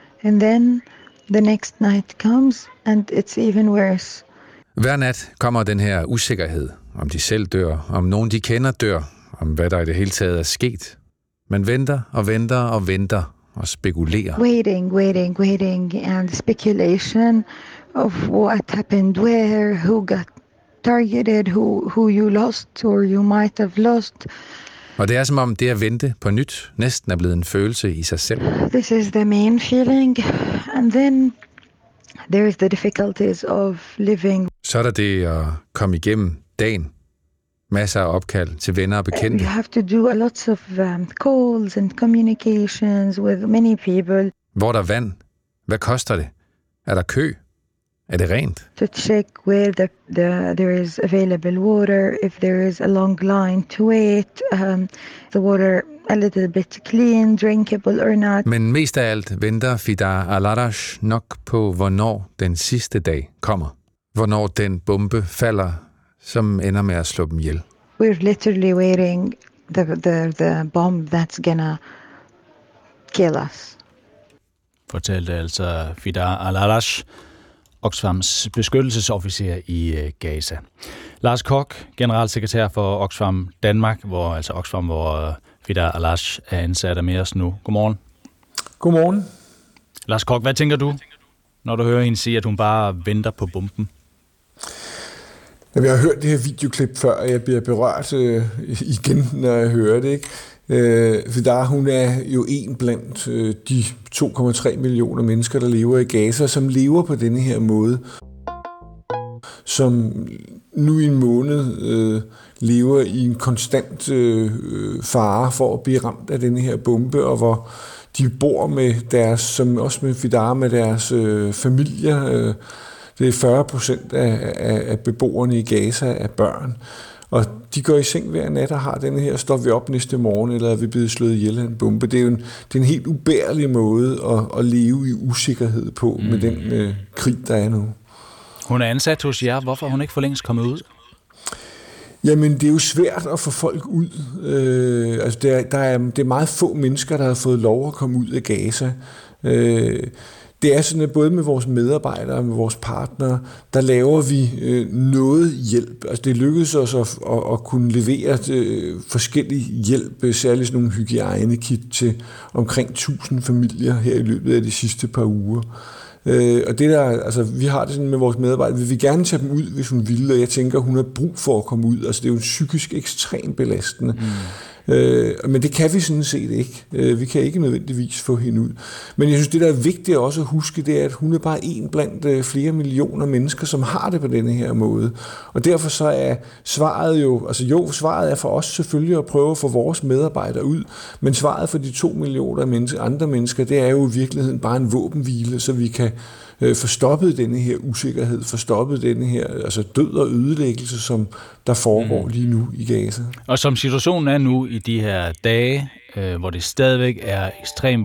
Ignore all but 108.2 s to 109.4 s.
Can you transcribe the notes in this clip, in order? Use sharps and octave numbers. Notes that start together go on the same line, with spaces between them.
C2
F4
F4
A1
A#2 B4 G#5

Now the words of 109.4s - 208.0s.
som nu i en måned øh, lever i en konstant øh, øh, fare for at blive ramt af denne her bombe, og hvor de bor med deres, som også med Fidar, med deres øh, familier. Øh, det er 40 procent af, af, af beboerne i Gaza er børn. Og de går i seng hver nat og har den her, står vi op næste morgen, eller er vi blevet slået ihjel af en bombe. Det er jo en, det er en helt ubærlig måde at, at leve i usikkerhed på mm. med den øh, krig, der er nu. Hun er ansat hos jer. Hvorfor er hun ikke for længst kommet ud? Jamen, det er jo svært at få folk ud. Øh, altså, der, er- der er, det er meget få mennesker, der har fået lov at komme ud af Gaza. Øh, det er sådan, at både med vores medarbejdere og med vores partnere, der laver vi øh, noget hjælp. Altså, det lykkedes os at, at, at kunne levere øh, forskellig hjælp, øh, særligt sådan nogle hygiejnekit til omkring 1000 familier her i løbet af de sidste par uger. Øh, og det der, altså, vi har det sådan med vores medarbejdere, vi vil gerne tage dem ud, hvis hun vil, og jeg tænker, hun har brug for at komme ud. Altså, det er jo psykisk ekstremt belastende. Mm. Øh, men det kan vi sådan set ikke. Øh, vi kan ikke nødvendigvis få hende ud. Men jeg synes, det der er vigtigt også at huske, det er, at hun er bare en blandt øh, flere millioner mennesker, som har det på denne her måde. Og derfor så er svaret jo, altså jo, svaret er for os selvfølgelig at prøve at få vores medarbejdere ud, men svaret for de to millioner mennesker, andre mennesker, det er jo i virkeligheden bare en våbenhvile, så vi kan øh, få stoppet denne her usikkerhed, få stoppet denne her altså død og ødelæggelse, som der foregår lige nu i Gaza. Og som situationen er nu i de her dage, øh, hvor det stadigvæk er ekstremt